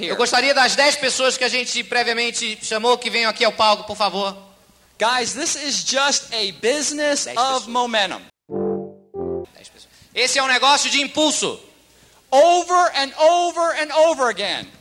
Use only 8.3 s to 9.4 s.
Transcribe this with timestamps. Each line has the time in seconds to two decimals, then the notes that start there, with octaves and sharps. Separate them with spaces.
8.50 G2 D3 G3 F4 A4
9.14 F2 G4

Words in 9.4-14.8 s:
10 pessoas. Esse é um negócio de impulso, Over and over and over again.